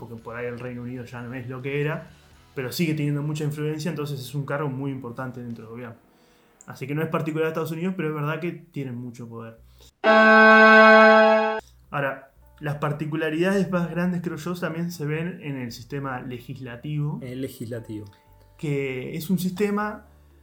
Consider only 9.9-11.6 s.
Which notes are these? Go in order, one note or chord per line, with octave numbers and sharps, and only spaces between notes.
A3 G#5